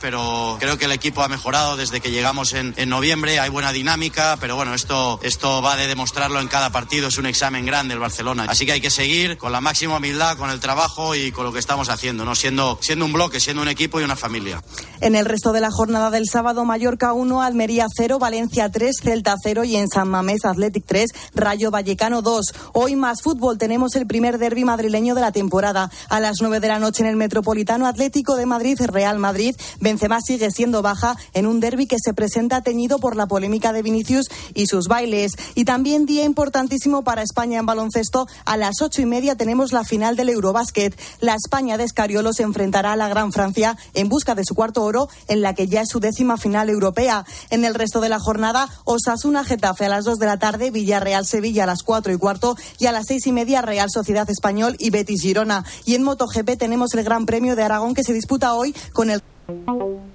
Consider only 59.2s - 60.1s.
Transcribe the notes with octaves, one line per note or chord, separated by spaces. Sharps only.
F3
B3
G3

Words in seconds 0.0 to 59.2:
pero creo que el equipo ha mejorado desde que llegamos en, en, noviembre. Hay buena dinámica, pero bueno, esto, esto va de demostrarlo en cada partido. Es un examen grande el Barcelona. Así que hay que seguir con la máxima humildad, con el trabajo y con lo que estamos haciendo, ¿no? Siendo, siendo un bloque, siendo un equipo y una familia. En el resto de la jornada del sábado, Mallorca 1, Almería 0, Valencia 3, Celta 0 y en San Mamés Athletic 3, Rayo Vallecano 2. Hoy más fútbol, tenemos el primer derby madrileño de la temporada. A las 9 de la noche en el Metropolitano Atlético de Madrid, Real Madrid. Benzema sigue siendo baja en un derby que se presenta teñido por la polémica de Vinicius y sus bailes. Y también día importantísimo para España en baloncesto. A las ocho y media tenemos la final del Eurobásquet. La España de Escariolo se enfrentará a la Gran Francia en busca de su cuarto oro, en la que ya es su décima final europea. En el resto de la jornada, Osasuna Getafe a las dos de la tarde, Villarreal Sevilla a las cuatro y cuarto y a las seis y media Real Sociedad Español y Betis Girona. Y en MotoGP tenemos el Gran Premio de Aragón que se disputa hoy con el